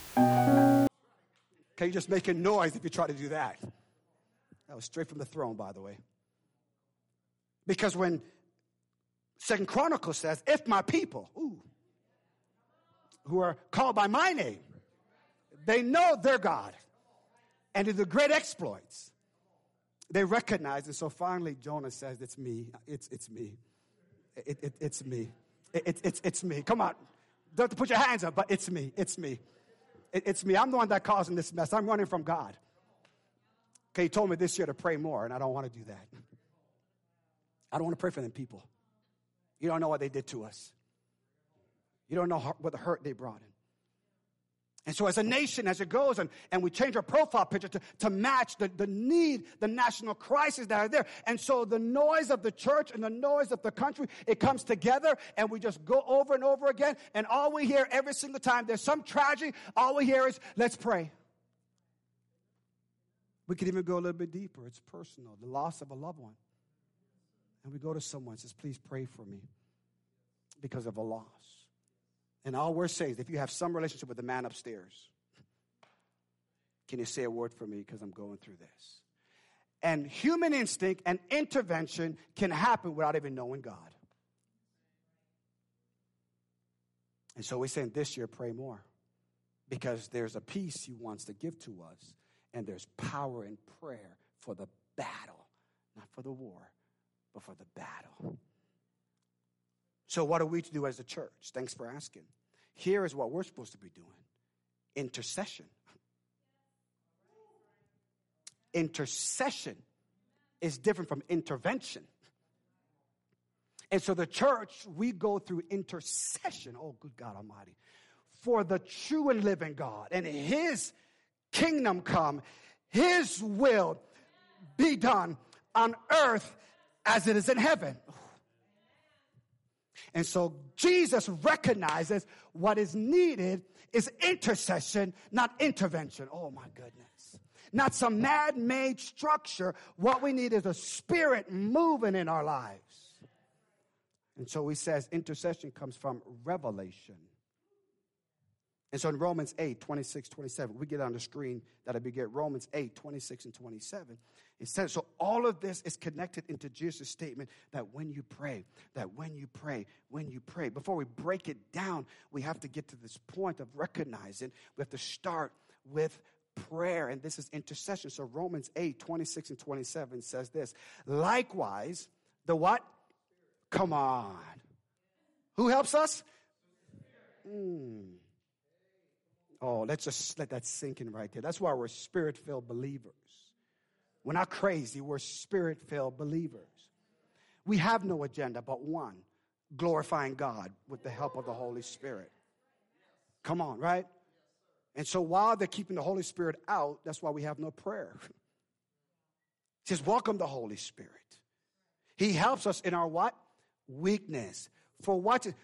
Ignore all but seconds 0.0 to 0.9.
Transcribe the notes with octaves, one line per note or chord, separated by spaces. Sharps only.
B2 G5
F#5
C#4
G5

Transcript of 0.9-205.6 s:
okay, you're just making noise if you try to do that. That was straight from the throne, by the way. Because when Second Chronicles says, if my people, ooh, who are called by my name, they know their God and do the great exploits. They recognize, and so finally Jonah says, It's me. It's, it's me. It, it, it's me. It, it's, it's me. Come on. Don't have to put your hands up, but it's me. It's me. it's me. I'm the one that causing this mess. I'm running from God. Okay, he told me this year to pray more, and I don't want to do that. I don't want to pray for them people. You don't know what they did to us. You don't know what the hurt they brought in. And so as a nation, as it goes and, and we change our profile picture to, to match the, the need, the national crisis that are there. And so the noise of the church and the noise of the country, it comes together and we just go over and over again. And all we hear every single time there's some tragedy, all we hear is, let's pray. We could even go a little bit deeper. It's personal, the loss of a loved one. And we go to someone and says, please pray for me because of a loss. And all we're saying is if you have some relationship with the man upstairs, can you say a word for me because I'm going through this? And human instinct and intervention can happen without even knowing God. And so we're saying this year, pray more because there's a peace He wants to give to us, and there's power in prayer for the battle, not for the war, but for the battle. So, what are we to do as a church? Thanks for asking. Here is what we're supposed to be doing intercession. Intercession is different from intervention. And so, the church, we go through intercession. Oh, good God Almighty. For the true and living God and His kingdom come, His will be done on earth as it is in heaven. And so Jesus recognizes what is needed is intercession, not intervention. Oh my goodness. Not some man-made structure. What we need is a spirit moving in our lives. And so he says intercession comes from revelation. And so in Romans 8, 26, 27, we get on the screen that we get Romans 8, 26 and 27. It says, so all of this is connected into Jesus' statement that when you pray, that when you pray, when you pray. Before we break it down, we have to get to this point of recognizing. We have to start with prayer, and this is intercession. So Romans 8, 26 and 27 says this. Likewise, the what? Come on. Who helps us? Hmm. Oh, let's just let that sink in right there. That's why we're spirit filled believers. We're not crazy, we're spirit filled believers. We have no agenda but one glorifying God with the help of the Holy Spirit. Come on, right? And so while they're keeping the Holy Spirit out, that's why we have no prayer. Just welcome the Holy Spirit. He helps us in our what? Weakness for what